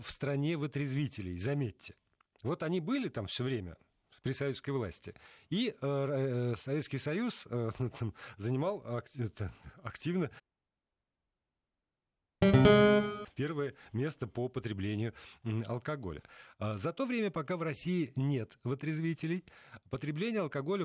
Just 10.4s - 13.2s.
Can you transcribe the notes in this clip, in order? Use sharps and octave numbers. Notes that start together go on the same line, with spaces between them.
G3
C3
G#3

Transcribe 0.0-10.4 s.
в стране вытрезвителей, заметьте, вот они были там все время, при советской власти. И э, э Советский Союз э, там, занимал активно